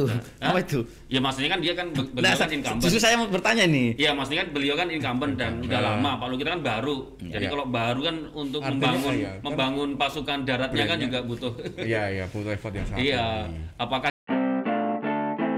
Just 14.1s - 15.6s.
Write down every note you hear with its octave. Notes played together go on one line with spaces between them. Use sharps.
C2 C3 G3 C4
B2 A3 D4 F4
D2 D3 A3 D4 A4
E3 A3 C4 E4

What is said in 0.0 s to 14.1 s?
kita- Apa itu? Ya maksudnya kan dia kan be- beliau Nah, kan incumbent. justru saya mau bertanya nih. Iya, maksudnya kan beliau kan incumbent dan udah Ya. lama. Pak Lu kita kan baru. Jadi Ya. kalau baru kan untuk Artinya, membangun iya, kan membangun pasukan daratnya kan brandnya- juga butuh. Iya, iya, butuh effort yang sangat Iya, tinggi. apakah